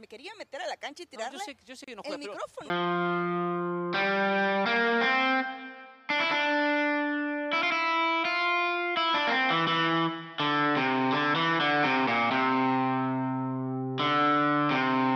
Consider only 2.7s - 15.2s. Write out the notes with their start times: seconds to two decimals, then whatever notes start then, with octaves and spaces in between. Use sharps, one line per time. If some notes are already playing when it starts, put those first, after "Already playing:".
Already playing: F3
3.94 G3
4.66 A#3
5.01 C4
6.10 D4
6.20 E4
6.31 D4
7.53 E4
7.63 F4
7.72 E4
8.25 F4
8.97 E4
9.14 D4
9.27 A#3
9.32 C4
9.50 E3
9.68 E3
10.40 D3
10.77 C3
11.12 D3
11.35 E3
11.60 D3
11.84 C3
12.08 A#2
12.31 C3
14.00 D3
14.71 C3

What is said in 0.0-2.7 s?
Me quería meter a la cancha y tirarle yo sé, que no el micrófono.